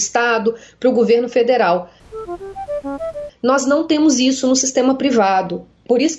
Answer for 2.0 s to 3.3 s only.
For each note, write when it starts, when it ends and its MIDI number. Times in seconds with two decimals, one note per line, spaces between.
2.12 2.24 69
2.27 2.35 65
2.40 2.51 67
2.55 2.63 79
2.68 2.78 74
2.83 2.96 61
2.99 3.09 76
3.14 3.25 74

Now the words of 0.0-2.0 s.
estado, para o governo federal.